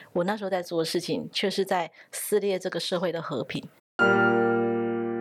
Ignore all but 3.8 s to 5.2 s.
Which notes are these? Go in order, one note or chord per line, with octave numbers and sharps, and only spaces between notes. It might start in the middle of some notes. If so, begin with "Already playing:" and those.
A#2 G3 A#3 F6